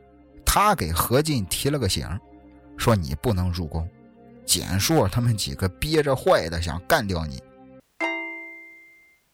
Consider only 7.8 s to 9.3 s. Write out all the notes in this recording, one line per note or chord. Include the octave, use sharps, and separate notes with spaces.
E4 G4 A#5 C7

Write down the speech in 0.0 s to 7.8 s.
他给何进提了个醒，说你不能入宫，简硕他们几个憋着坏的想干掉你。